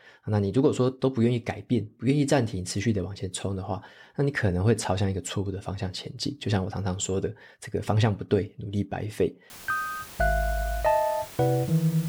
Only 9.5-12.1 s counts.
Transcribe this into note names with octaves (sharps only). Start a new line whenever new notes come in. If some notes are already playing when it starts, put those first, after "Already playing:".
D#6 G6
G#1 E5 F5 F#6
D#5 E5 A5
C3 E4 B4 D5 F#5
D#3 E3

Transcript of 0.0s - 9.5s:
那你如果说都不愿意改变，不愿意暂停，持续的往前冲的话，那你可能会朝向一个错误的方向前进。就像我常常说的，这个方向不对，努力白费。